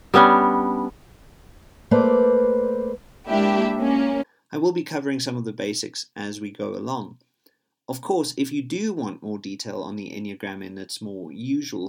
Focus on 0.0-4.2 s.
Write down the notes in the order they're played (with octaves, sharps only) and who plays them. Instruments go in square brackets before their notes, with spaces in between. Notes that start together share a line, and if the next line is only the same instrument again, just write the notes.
[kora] G3 B3 C#4 D4
[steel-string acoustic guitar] A3 A#3 B4 C5 D5
[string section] G#3 A#3 D4 E4 G4 E5
A#3 C#4